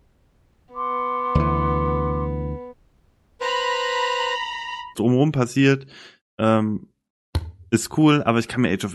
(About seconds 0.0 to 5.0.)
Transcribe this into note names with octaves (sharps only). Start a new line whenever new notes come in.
B3 F#5 C6 D6
D2 E3
B4 C5 A#5 B5